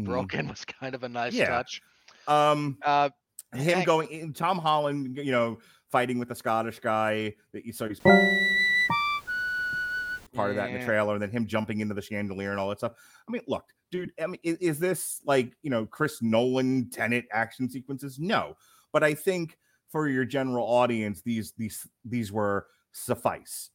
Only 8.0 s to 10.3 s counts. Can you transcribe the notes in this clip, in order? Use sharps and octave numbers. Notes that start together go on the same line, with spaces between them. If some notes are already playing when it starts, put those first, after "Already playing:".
F#3 G3 F5 B6
A#5 D6
F#6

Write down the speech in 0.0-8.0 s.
broken was kind of a nice Yeah. touch. Um, Uh, him going Tom Holland, you know, fighting with the Scottish guy that you saw he's